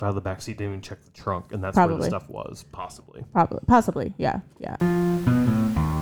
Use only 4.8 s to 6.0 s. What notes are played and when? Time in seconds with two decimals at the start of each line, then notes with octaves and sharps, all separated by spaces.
4.81 F3
5.27 B2
5.47 A2
5.76 D#2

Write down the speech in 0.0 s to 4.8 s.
out of the back seat, didn't even check the trunk, and that's where the stuff was, possibly. Probably, possibly, yeah, yeah.